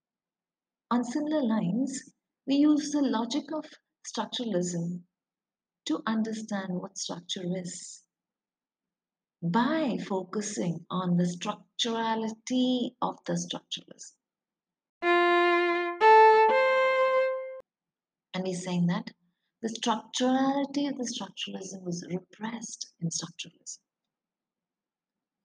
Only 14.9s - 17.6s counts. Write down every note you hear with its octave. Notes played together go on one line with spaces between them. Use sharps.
F4
A4
C5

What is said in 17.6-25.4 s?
And he's saying that the structurality of the structuralism was repressed in structuralism.